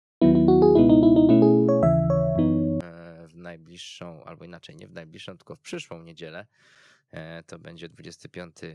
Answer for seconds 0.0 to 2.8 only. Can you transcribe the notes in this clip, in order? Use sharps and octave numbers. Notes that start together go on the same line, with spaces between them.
D#2 D#3 F#3 B3 E4
E4
F#4
G#4
C#2 B2 G#3 B3 D#4 E4
D#4
E4
D#4
B2 A3 C#4 E4
G#4
C#5
D#2 C#3 E3 E5
C#5
F#2 E3 B3 D#4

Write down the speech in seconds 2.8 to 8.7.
w najbliższą, albo inaczej, nie w najbliższą, tylko w przyszłą niedzielę. To będzie 25